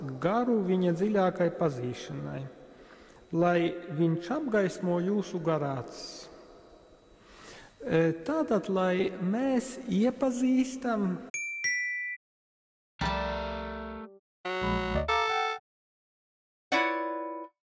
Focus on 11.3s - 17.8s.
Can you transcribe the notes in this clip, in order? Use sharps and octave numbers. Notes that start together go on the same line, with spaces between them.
D7
B6
C2 F3 G3 A3 A#4 A5
F#3
A#1 G#3 B5
D2 D5 D#5
A4 F5 A#5 D6
F#5 G5
E4 F4 B4 C#5 D5 F#5